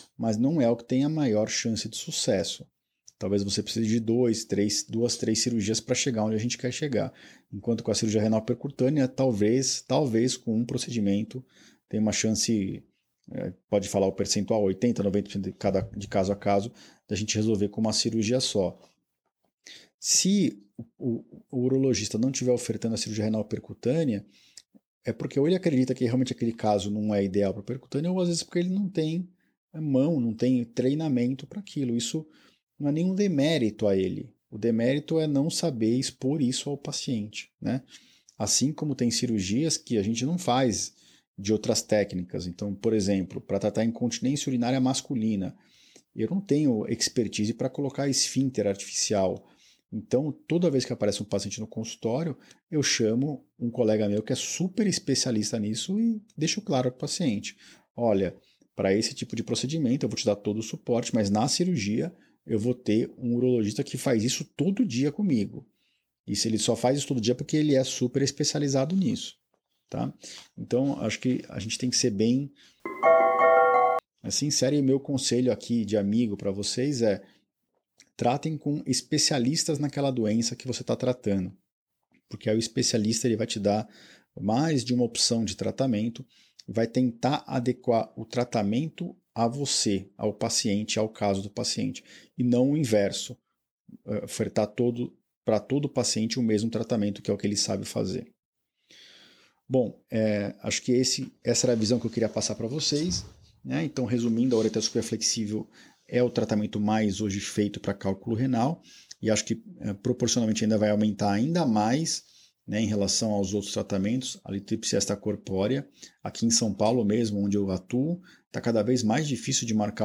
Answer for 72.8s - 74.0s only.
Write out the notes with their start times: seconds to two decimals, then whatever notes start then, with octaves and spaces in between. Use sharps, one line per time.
72.85 F#4
73.03 B4 E5 G5 C#6
73.20 F#4
73.39 B4 E5 G5 C#6
73.57 B4
73.74 F#5 C#6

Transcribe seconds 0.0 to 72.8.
mas não é o que tem a maior chance de sucesso. Talvez você precise de dois, três, duas, três cirurgias para chegar onde a gente quer chegar. Enquanto com a cirurgia renal percutânea, talvez, talvez com um procedimento tenha uma chance é, pode falar o percentual, 80%, 90% de, cada, de caso a caso, da gente resolver com uma cirurgia só. Se o, o, urologista não estiver ofertando a cirurgia renal percutânea, é porque ou ele acredita que realmente aquele caso não é ideal para percutânea, ou às vezes porque ele não tem mão, não tem treinamento para aquilo. Isso não é nenhum demérito a ele. O demérito é não saber expor isso ao paciente, né? Assim como tem cirurgias que a gente não faz de outras técnicas. Então, por exemplo, para tratar incontinência urinária masculina, eu não tenho expertise para colocar esfíncter artificial. Então, toda vez que aparece um paciente no consultório, eu chamo um colega meu que é super especialista nisso e deixo claro para o paciente: olha, para esse tipo de procedimento eu vou te dar todo o suporte, mas na cirurgia eu vou ter um urologista que faz isso todo dia comigo. E se ele só faz isso todo dia porque ele é super especializado nisso. Tá? Então, acho que a gente tem que ser bem